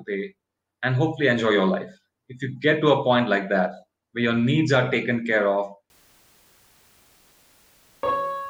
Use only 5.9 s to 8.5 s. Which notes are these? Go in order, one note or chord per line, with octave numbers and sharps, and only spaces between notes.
C#5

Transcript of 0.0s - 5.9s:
pay, and hopefully enjoy your life. If you get to a point like that, where your needs are taken care of,